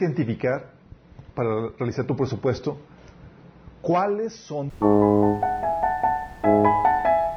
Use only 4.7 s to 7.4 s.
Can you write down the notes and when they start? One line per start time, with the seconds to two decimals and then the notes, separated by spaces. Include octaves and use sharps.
4.82 G#2 A5 C#6
5.02 G#5 B5
5.22 F#5 A5
5.43 F#5 A5
5.63 E5 G#5
5.83 F#5 A5
6.03 F#5 A5
6.44 G#2 E5 G#5
6.64 G#5 B5
6.85 F#5 A5
7.05 E5 G#5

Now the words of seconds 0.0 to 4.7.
que identificar para realizar tu presupuesto, ¿cuáles son